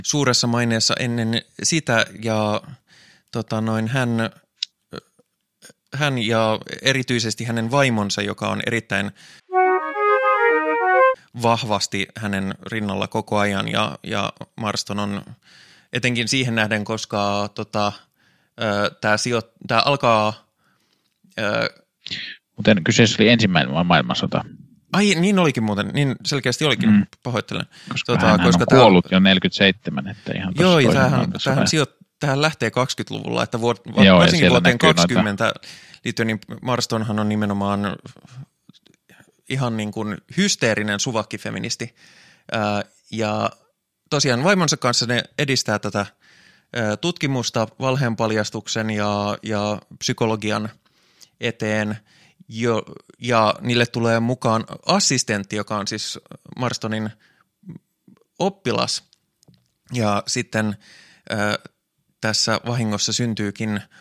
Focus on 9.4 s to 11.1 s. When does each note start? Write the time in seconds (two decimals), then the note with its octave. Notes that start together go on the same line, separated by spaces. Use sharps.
9.49 F#4
9.63 D#4
9.78 C#5
9.93 G#4
10.07 C5
10.22 G#4
10.36 A#4
10.50 D#4
10.65 A#4
10.80 F#4
10.94 C5